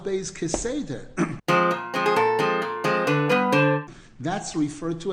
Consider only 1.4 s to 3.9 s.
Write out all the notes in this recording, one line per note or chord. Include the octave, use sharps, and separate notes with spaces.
F3 G#3 C4
A#2
F3 G#3 C4
G#4
A#2 A4
F3 G#3 C4
A#2
F3 G#3 C4
D3 B4
G3 B3 B4
D3 C5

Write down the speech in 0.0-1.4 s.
Beis Keseder.